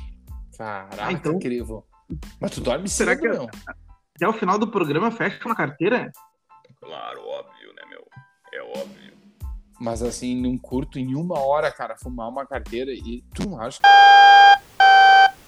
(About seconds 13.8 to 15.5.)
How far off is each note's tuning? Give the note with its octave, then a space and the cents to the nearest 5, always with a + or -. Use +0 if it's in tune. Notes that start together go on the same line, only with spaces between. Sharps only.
G5 +35
G5 -20